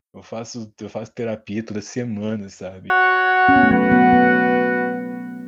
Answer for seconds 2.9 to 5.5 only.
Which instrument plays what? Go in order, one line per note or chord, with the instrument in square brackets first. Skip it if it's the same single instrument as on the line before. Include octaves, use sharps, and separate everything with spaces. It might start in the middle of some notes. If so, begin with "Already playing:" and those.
Already playing: [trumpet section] F#4 C#5 F#5
[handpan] C#4
B3
A3
[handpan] F#3 [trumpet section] F#4 B4 F#5
[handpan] B3
B3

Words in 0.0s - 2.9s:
Eu faço, eu faço terapia toda semana, sabe?